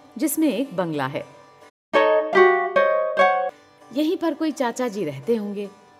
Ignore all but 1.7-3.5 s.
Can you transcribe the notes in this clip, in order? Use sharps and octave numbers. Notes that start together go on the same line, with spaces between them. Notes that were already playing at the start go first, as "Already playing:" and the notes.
D#4 A4 C#5 D#5
F#4 G4 F5
C5 C#5 D#5
C5 C#5 F#5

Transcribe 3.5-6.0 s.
यहीं पर कोई चाचा जी रहते होंगे